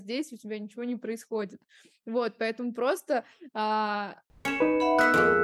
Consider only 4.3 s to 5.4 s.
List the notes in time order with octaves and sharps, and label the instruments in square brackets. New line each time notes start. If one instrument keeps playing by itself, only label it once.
[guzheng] C#4 C#5 [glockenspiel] C#7 E7
[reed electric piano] D#4 B4
[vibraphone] E5 F#5 B5
[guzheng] B3 E5 F#5 [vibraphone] E6 [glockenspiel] F#6 B6
[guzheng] F2 G#3 A#3